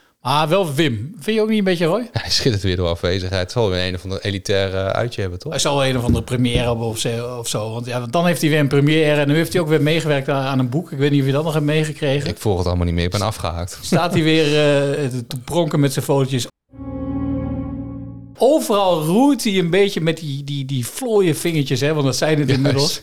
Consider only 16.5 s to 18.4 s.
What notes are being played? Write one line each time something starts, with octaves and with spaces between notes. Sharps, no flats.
F1 A#1 D#2 A#2 C4 C#4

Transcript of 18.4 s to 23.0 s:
Overal roert hij een beetje met die, die, die vlooie vingertjes. Hè, want dat zijn het inmiddels.